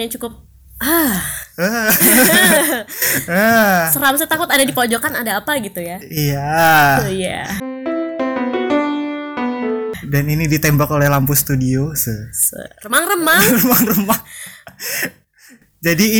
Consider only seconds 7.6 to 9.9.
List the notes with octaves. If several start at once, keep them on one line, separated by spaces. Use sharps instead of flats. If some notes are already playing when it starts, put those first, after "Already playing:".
Already playing: C4
E4
C4
B3
F#4
D4
B3
A3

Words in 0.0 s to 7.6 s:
yang cukup ah seram saya takut ada di pojokan ada apa gitu ya Iya. oh iya